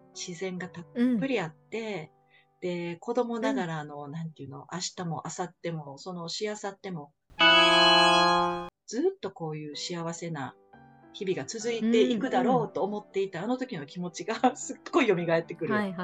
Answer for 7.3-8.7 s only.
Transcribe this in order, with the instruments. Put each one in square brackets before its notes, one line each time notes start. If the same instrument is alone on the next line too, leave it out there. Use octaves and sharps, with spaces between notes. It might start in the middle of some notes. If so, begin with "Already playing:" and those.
[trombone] F3 [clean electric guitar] E4 [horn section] G#5 [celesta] D#6 F#6 C#7